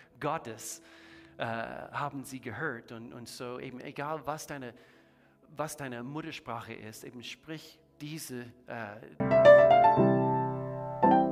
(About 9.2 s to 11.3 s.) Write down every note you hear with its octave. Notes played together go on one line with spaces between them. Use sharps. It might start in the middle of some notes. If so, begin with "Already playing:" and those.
Already playing: D2 C3 G3
E5
D5
E5
F5
A5
C3 E3 G3
E3 G3 C4 A5
G5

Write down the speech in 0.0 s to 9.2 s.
Gottes äh, haben sie gehört. Und, und so eben egal, was deine was deine Muttersprache ist, eben sprich diese, äh,